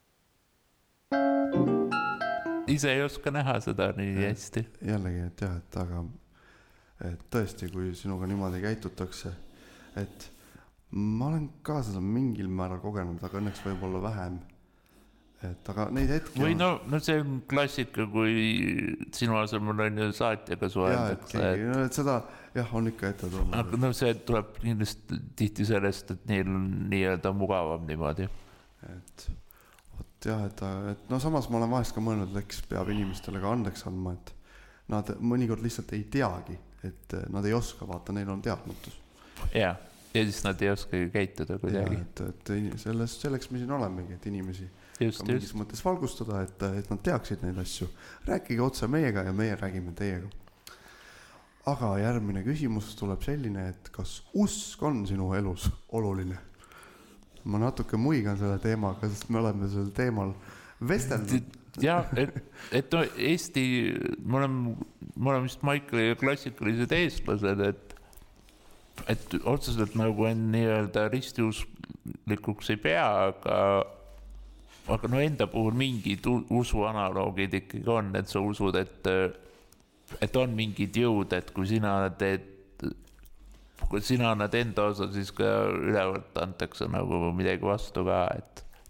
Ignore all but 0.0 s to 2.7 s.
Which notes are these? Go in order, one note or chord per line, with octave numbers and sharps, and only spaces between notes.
C#4 C#5 E5 F5 G6
C3 F#3 D4 F4 C5
A#3 D#4 G4
G#5 E6 F6
E5 F5 G6
E4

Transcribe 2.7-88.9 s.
ise ei oska näha seda nii ja, hästi. jällegi, et jah, et aga, et tõesti, kui sinuga niimoodi käitutakse, et ma olen ka seda mingil määral kogenud, aga õnneks võib-olla vähem et aga neid hetki. või no, no see on klassika, kui sinu asemel on ju saatjaga suheldakse. Et... No, et seda jah, on ikka ette tulnud. aga no see tuleb kindlasti tihti sellest, et neil on nii-öelda mugavam niimoodi. et vot jah, et, et no samas ma olen vahest ka mõelnud, et eks peab inimestele ka andeks andma, et nad mõnikord lihtsalt ei teagi, et äh, nad ei oska, vaata, neil on teadmatus. ja, ja siis nad ei oskagi käituda kuidagi. et, et selles, selleks me siin olemegi, et inimesi just, mingis just, mõttes valgustada, et, et nad teaksid neid asju. rääkige otse meiega ja meie räägime teiega. aga järgmine küsimus tuleb selline, et kas usk on sinu elus oluline? ma natuke muigan selle teemaga, sest me oleme sel teemal vestelnud. jah, et, et no Eesti, me oleme, me oleme vist Maikliga klassikalised eestlased, et, et otseselt nagu end nii-öelda ristiusklikuks ei pea, aga, aga no enda puhul mingid u- usuanaloogid ikkagi on, et sa usud, et, et on mingid jõud, et kui sina teed kui sina annad enda osa, siis ka ülevalt antakse nagu midagi vastu ka, et